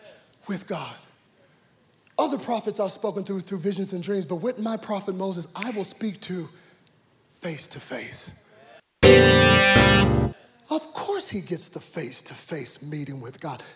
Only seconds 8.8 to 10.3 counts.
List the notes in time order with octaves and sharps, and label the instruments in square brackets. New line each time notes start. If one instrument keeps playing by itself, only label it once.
[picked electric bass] F2 A#2 D3 [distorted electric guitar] G3 [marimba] B3 G4 B4 [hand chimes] C5
[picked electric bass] C#2 G2 A#2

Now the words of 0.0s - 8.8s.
with God. Other prophets I've spoken through through visions and dreams, but with my prophet Moses, I will speak to face to face.